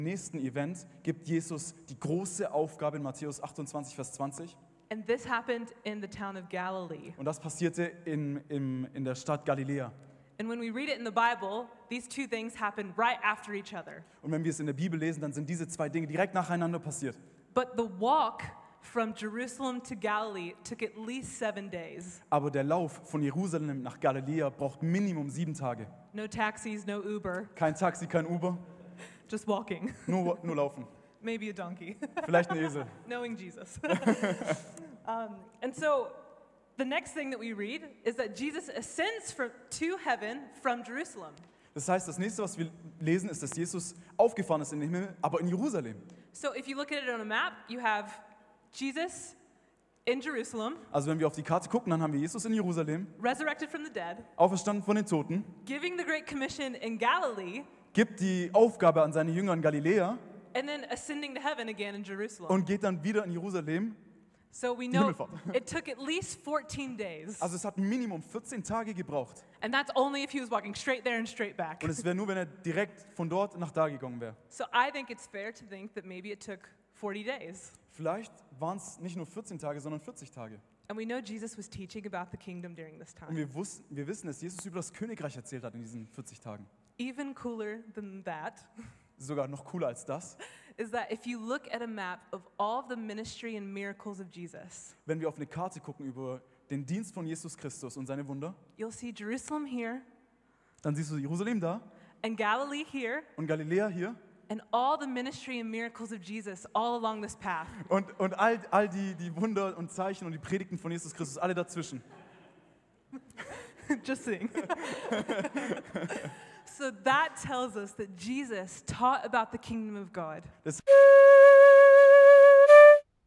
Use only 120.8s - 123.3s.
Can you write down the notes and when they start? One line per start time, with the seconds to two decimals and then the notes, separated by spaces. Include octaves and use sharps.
120.88 C#5
122.68 D5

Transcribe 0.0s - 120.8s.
nächsten Event gibt Jesus die große Aufgabe in Matthäus 28, Vers 20. And this happened in the town of Galilee. Und das passierte in, im, in der Stadt Galiläa. And when we read it in the Bible, these two things happen right after each other. Und wenn wir es in der Bibel lesen, dann sind diese zwei Dinge direkt nacheinander passiert. But the walk from Jerusalem to Galilee took at least seven days. Aber der Lauf von Jerusalem nach Galiläa braucht Minimum sieben Tage. No taxis, no Uber, Kein Taxi, kein Uber, just walking. nur, nur laufen. Maybe a donkey, Vielleicht ein Esel. knowing Jesus. um, and so the next thing that we read is that Jesus ascends from, to heaven from Jerusalem. Das heißt, das nächste, was wir lesen, ist, dass Jesus aufgefahren ist in den Himmel, aber in Jerusalem. So if you look at it on a map, you have Jesus in Jerusalem, Also wenn wir auf die Karte gucken, dann haben wir Jesus in Jerusalem, resurrected from the dead, auferstanden von den Toten, giving the Great Commission in Galilee, gibt die Aufgabe an seine Jünger in Galiläa and then ascending to heaven again in Jerusalem. und geht dann wieder in Jerusalem So we know it took at least 14 days. Also es hat Minimum 14 Tage gebraucht. And that's only if he was walking straight there and straight back. Und es wäre nur, wenn er direkt von dort nach da gegangen wäre. So I think it's fair to think that maybe it took 40 days. Vielleicht waren es nicht nur 14 Tage, sondern 40 Tage. And we know Jesus was teaching about the kingdom during this Und time. wir, wussten, wir wissen, dass Jesus über das Königreich erzählt hat in diesen 40 Tagen. Even cooler than that Sogar noch cooler als das. is that if you look at a map of all of the ministry and miracles of Jesus, Wenn wir auf eine Karte gucken über den Dienst von Jesus Christus und seine Wunder, you'll see Jerusalem here dann siehst du Jerusalem da and Galilee here und Galiläa hier and all the ministry and miracles of Jesus all along this path. und, und all, all die, die Wunder und Zeichen und die Predigten von Jesus Christus, alle dazwischen. Just saying. so that tells us that Jesus taught about the kingdom of God Das